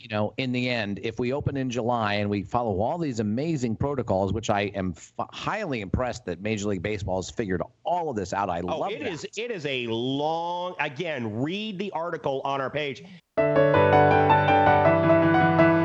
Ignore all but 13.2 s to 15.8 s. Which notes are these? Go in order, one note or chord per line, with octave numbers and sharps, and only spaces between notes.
D3 E5
D3 C#5
G2 B4
D3 F#5
D3 G5
D3 A5
D3 G5
G2 F#5
E3 E5
E3
E5
E3
F#5
E3
E3 E5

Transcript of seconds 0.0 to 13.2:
You know, in the end, if we open in July and we follow all these amazing protocols, which I am f- highly impressed that Major League Baseball has figured all of this out. I oh, love it that. is it is a long again. Read the article on our page.